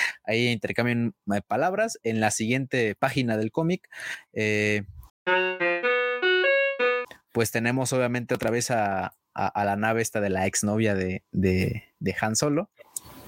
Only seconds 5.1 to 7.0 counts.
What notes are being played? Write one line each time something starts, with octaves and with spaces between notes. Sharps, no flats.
F#3
F3
B3
F#4
C#5
B3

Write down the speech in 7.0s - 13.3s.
pues tenemos obviamente otra vez a, a- la nave esta de la exnovia de, de, Han Solo,